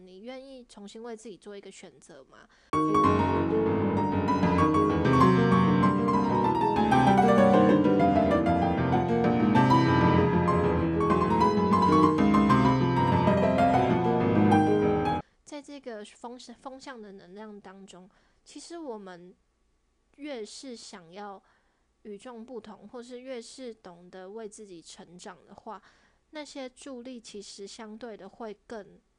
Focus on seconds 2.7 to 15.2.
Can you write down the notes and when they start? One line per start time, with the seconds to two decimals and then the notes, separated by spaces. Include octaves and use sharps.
2.73 D#3 C#6
2.88 G#3
2.94 C#6
3.04 F#1 C6
3.19 F#2 A#5
3.35 E3
3.50 A3
3.66 G#1
3.81 G2
3.96 D3 A#5
4.12 F#1
4.28 F#1 B5
4.43 F2
4.58 D#3 C#6
4.74 G#3 C#6
4.89 E2
5.05 C3
5.13 C#6
5.20 F#3 C6
5.36 A#3
5.51 F#2 C#6
5.67 D3
5.82 G3 C6
5.98 A#3
6.08 C6
6.13 C2 B5
6.24 A#5
6.29 B2
6.35 A#5
6.44 E3 A5
6.55 A#5
6.60 G#3 A5
6.76 D2 G#5
6.91 C3 G5
7.07 G3 G5
7.18 F#5
7.22 A#3
7.28 D5
7.38 G2 C#5
7.53 D#3 C5
7.69 D3 C5
7.84 G3 B4
8.00 F1 F5
8.15 D#2 E5
8.31 E3 D5
8.46 F2 F5
8.62 F2 G5
8.77 C3
8.92 F3 F#5
9.08 A#3
9.24 A#1
9.40 G#2
9.55 C3 A5
9.70 E3 B5
9.86 F#1
10.01 F2
10.17 C#3
10.33 F3
10.48 E1 C6
10.64 E2
10.80 E3
10.95 G#3
11.00 C#6
11.10 B1 C6
11.21 C6
11.25 A2
11.30 A#5
11.41 G#3 B5
11.57 F#2
11.71 F#2 C6
11.82 B5
11.88 D#3 C#6
12.03 D#3 C6
12.18 C#2
12.34 C#2 C6
12.49 C3 C6
12.65 C3 B5
12.80 F3
12.96 G1 A#5
13.07 A#5
13.12 F2 A5
13.27 G3 D#5
13.37 D#5
13.42 C4 E5
13.58 C2 F5
13.73 B2 F#5
13.90 F3
14.04 A#3
14.20 G#1
14.35 G#2
14.51 D#3 G5
14.67 G#3
14.82 E1
15.05 G#5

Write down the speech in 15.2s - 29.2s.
在这个风风向的能量当中，其实我们越是想要与众不同，或是越是懂得为自己成长的话，那些助力其实相对的会更